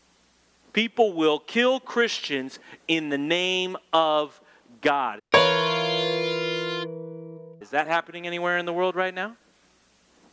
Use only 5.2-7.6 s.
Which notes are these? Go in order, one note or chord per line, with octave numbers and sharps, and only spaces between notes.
E3 F4 A#4 B4 C#5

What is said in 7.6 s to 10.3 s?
Is that happening anywhere in the world right now?